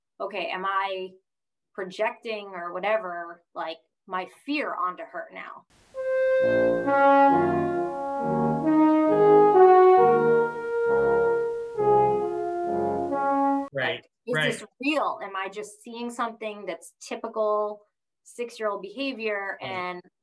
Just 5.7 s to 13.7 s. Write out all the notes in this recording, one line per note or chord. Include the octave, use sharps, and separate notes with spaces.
C5
A#1 A#2 F3
C#4
F#2 D#3 A#3 F4
C#4
D#2 D#3 F#3 A#3
D#4
G#1 G#2 D#3 G#3 G#4
F#4
G#2 D#3 A#3 A#4
A#4
C#2 C#3 F3
C2 C3 F3 G#4
F4
F#2 C#3 F3 G#3
C#4